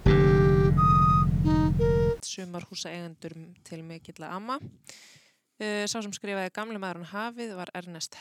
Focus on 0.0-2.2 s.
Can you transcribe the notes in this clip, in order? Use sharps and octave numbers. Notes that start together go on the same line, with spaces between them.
F1 G#2 D3 G4
D#6
D#4
A#4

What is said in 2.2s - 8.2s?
sumar húsa eigendur til mikill að amma. Uh, sá sem skrifaði Gamle maðurinn hafið var Ernest